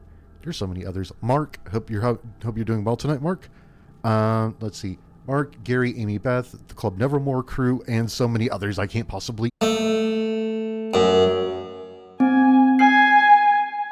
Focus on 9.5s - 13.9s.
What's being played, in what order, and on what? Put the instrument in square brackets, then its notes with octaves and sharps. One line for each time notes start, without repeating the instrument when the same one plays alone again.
[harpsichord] A3
F#2
[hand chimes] C4 [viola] G#5
[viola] G#5 [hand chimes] C7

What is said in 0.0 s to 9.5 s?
there's so many others. Mark, hope you're hope you're doing well tonight, Mark. Um, let's see. Mark, Gary, Amy Beth, the Club Nevermore crew, and so many others I can't possibly